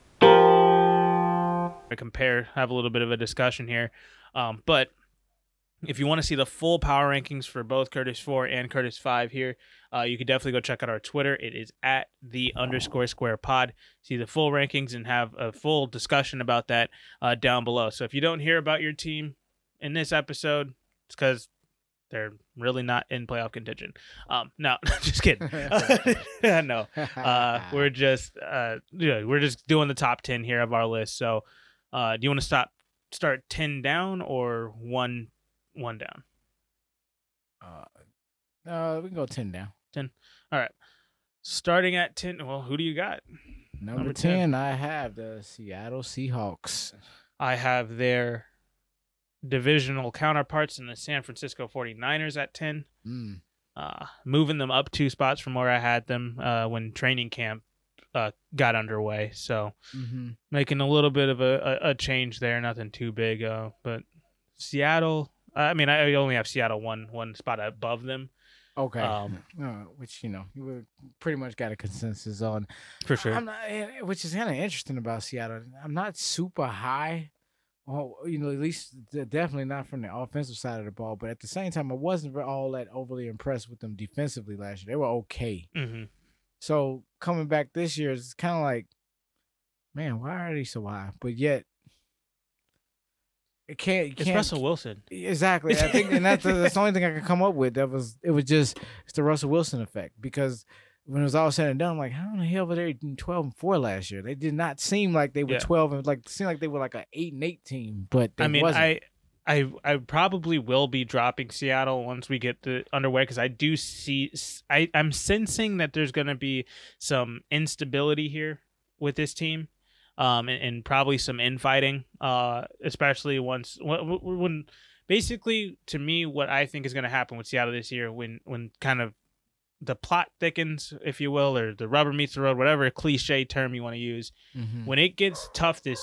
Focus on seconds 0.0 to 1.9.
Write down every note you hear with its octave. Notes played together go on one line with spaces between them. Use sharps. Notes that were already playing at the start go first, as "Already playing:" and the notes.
F3 G4 A#4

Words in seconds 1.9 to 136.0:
to compare, have a little bit of a discussion here. Um, but if you want to see the full power rankings for both Curtis four and Curtis five here, uh, you can definitely go check out our Twitter. It is at the underscore square pod. See the full rankings and have a full discussion about that uh, down below. So if you don't hear about your team in this episode, it's because they're really not in playoff contention. Um, no, just kidding. no, uh, we're just uh, yeah, we're just doing the top ten here of our list. So, uh, do you want to stop start ten down or one one down? uh, uh, we can go ten down. Ten. All right. Starting at ten. Well, who do you got? Number, Number 10. 10, I have the Seattle Seahawks. I have their divisional counterparts in the San Francisco 49ers at 10, Mm. uh, moving them up two spots from where I had them uh, when training camp uh, got underway. So Mm-hmm. making a little bit of a, a, a change there, nothing too big. Uh, but Seattle, I mean, I only have Seattle one one spot above them Okay. Um, uh, which you know you pretty much got a consensus on. for sure. I'm not, eh, which is kind of interesting about Seattle. I'm not super high. Oh, you know, at least definitely not from the offensive side of the ball. But at the same time, I wasn't all that overly impressed with them defensively last year. They were okay. hmm So coming back this year, it's kind of like, man, why are they so high? But yet, it can't. It's can't Russell Wilson. Exactly. I think, and that's, that's the only thing I could come up with. That was it. Was just it's the Russell Wilson effect because when it was all said and done, I'm like, how in the hell were they twelve and four last year? They did not seem like they were Yeah. twelve and like seemed like they were like an eight and eight team. But they I mean, wasn't. I, I, I probably will be dropping Seattle once we get the underway because I do see, I, I'm sensing that there's going to be some instability here with this team, um, and, and probably some infighting, uh, especially once when, when basically to me what I think is going to happen with Seattle this year when when kind of the plot thickens, if you will, or the rubber meets the road, whatever cliche term you want to use Mhm. when it gets tough this